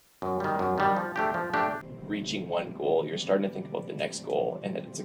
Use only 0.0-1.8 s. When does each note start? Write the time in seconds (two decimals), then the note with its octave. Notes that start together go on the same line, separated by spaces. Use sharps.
0.22 F#2
0.40 D#3 G3
0.59 F#2
0.78 D#3 G3
0.96 F3
1.16 A3 D4 G4
1.34 F3
1.53 A3 D4 G4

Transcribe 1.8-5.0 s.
reaching one goal, you're starting to think about the next goal, and that it's a